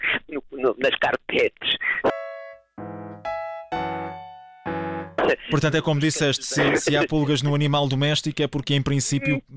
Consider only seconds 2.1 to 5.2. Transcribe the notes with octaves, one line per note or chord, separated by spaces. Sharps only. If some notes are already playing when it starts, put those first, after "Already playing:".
Already playing: C#5 E5
G#2 E3
E5 G#5
F#2 E3 F#5 A5
F#2 E3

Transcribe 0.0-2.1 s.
no, no, nas carpetes.